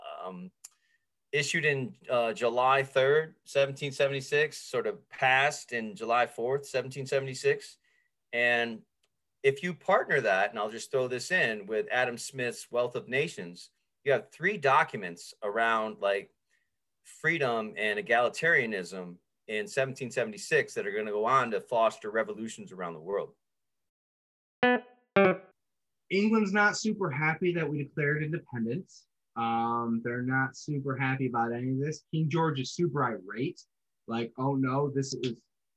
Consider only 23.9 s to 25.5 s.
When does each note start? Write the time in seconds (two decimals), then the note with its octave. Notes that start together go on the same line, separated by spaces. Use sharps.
24.63 B3
25.16 G3
25.25 F#3